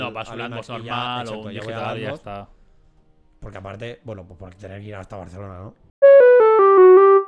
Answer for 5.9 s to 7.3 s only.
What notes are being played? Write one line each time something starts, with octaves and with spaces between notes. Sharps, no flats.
C#5
B4
A4
G4
F#4
G4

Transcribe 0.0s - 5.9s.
no, vas al y ya- normal exacto, o un ya voy ya está. Porque aparte, bueno, pues por tener que ir hasta Barcelona, ¿no?